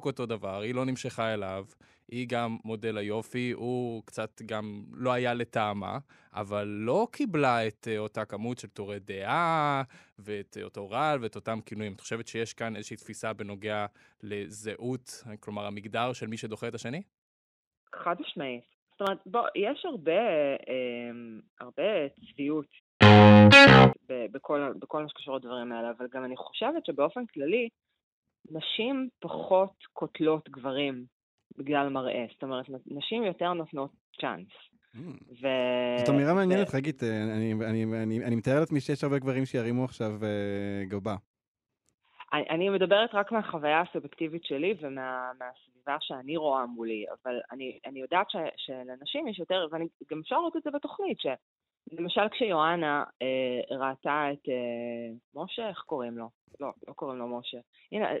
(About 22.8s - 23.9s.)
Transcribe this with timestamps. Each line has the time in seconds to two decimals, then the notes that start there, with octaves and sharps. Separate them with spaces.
23.02 G#2
23.52 C#4
23.67 C2